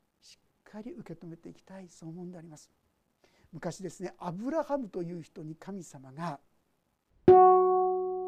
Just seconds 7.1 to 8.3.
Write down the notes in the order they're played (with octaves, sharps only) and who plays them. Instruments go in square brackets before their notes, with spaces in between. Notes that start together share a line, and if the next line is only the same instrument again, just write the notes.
[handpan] F#4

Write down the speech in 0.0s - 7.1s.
しっかり受け止めていきたいそう思うんであります。昔ですねアブラハムという人に神様が